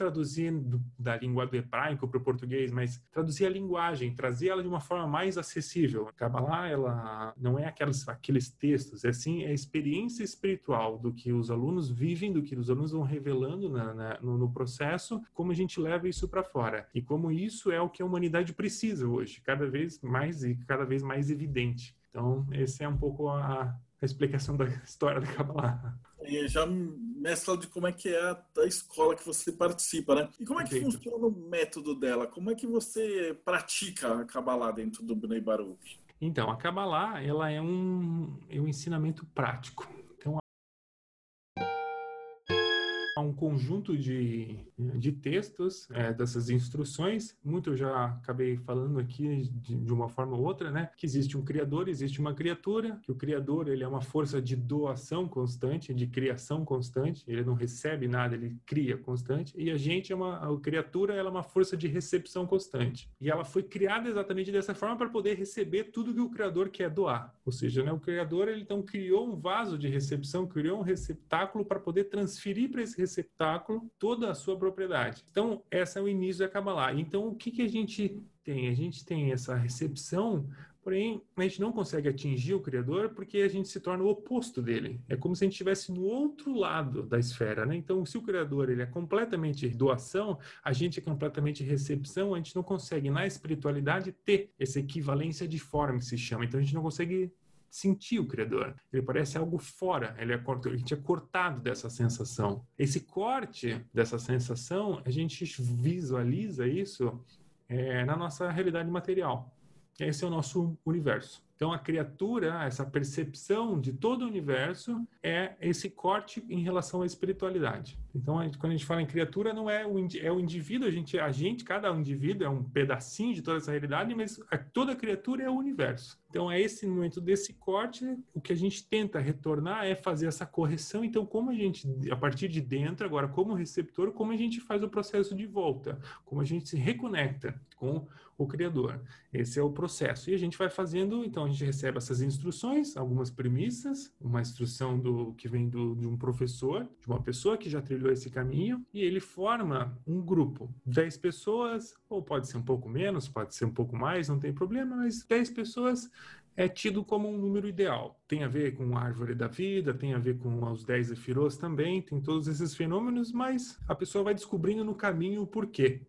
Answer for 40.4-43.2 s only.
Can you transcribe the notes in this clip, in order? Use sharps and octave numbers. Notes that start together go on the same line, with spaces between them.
A#4 G5
F4 A4 G#5 G#6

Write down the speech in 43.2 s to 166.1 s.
há um conjunto de, de textos é, dessas instruções. Muito eu já acabei falando aqui de, de, uma forma ou outra, né? Que existe um criador, existe uma criatura, que o criador ele é uma força de doação constante, de criação constante. Ele não recebe nada, ele cria constante. E a gente é uma a criatura, ela é uma força de recepção constante. E ela foi criada exatamente dessa forma para poder receber tudo que o criador quer doar. Ou seja, né, o criador ele então criou um vaso de recepção, criou um receptáculo para poder transferir para esse receptáculo toda a sua propriedade. Então, essa é o início da Kabbalah. Então, o que, que a gente tem? A gente tem essa recepção, porém, a gente não consegue atingir o Criador porque a gente se torna o oposto dele. É como se a gente estivesse no outro lado da esfera, né? Então, se o Criador ele é completamente doação, a gente é completamente recepção, a gente não consegue, na espiritualidade, ter essa equivalência de forma que se chama. Então, a gente não consegue sentir o Criador. Ele parece algo fora, ele é, a gente é cortado dessa sensação. Esse corte dessa sensação, a gente visualiza isso é, na nossa realidade material. Esse é o nosso universo. Então, a criatura, essa percepção de todo o universo, é esse corte em relação à espiritualidade. Então, a gente, quando a gente fala em criatura, não é o, é o indivíduo, a gente, a gente, cada indivíduo é um pedacinho de toda essa realidade, mas a, toda criatura é o universo. Então, é esse momento desse corte, o que a gente tenta retornar é fazer essa correção. Então, como a gente, a partir de dentro, agora, como receptor, como a gente faz o processo de volta, como a gente se reconecta com o Criador. Esse é o processo. E a gente vai fazendo, então, a gente recebe essas instruções, algumas premissas, uma instrução do que vem do, de um professor, de uma pessoa que já trilhou esse caminho, e ele forma um grupo, 10 pessoas, ou pode ser um pouco menos, pode ser um pouco mais, não tem problema, mas 10 pessoas é tido como um número ideal. Tem a ver com a árvore da vida, tem a ver com os 10 Zefirot também, tem todos esses fenômenos, mas a pessoa vai descobrindo no caminho o porquê.